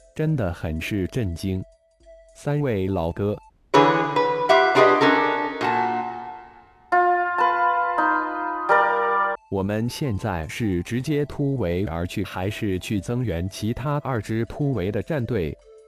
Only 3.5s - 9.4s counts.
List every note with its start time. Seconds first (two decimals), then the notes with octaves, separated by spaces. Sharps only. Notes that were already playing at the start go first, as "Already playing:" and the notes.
3.74 D3 E3 G#4 B4 C#5
4.16 B4
4.49 F4 G4 E5 F#5
4.75 D4 F4 G4 G#4 B4 D#5
5.01 C#4 D4 A4 A#4
5.61 A#2 F#4 A5
6.92 F4
7.38 B4 A5
7.98 D#4
8.69 G3 A#4 D5